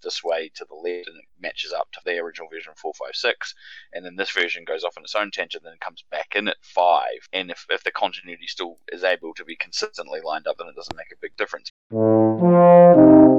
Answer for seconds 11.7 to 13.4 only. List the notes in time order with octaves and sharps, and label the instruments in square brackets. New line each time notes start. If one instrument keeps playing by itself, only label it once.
[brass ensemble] A2
F3
[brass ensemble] C3 [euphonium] D#4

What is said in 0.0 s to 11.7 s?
this way to the left, and it matches up to the original version four, five, six, and then this version goes off on its own tangent, then comes back in at five, and if if the continuity still is able to be consistently lined up, then it doesn't make a big difference.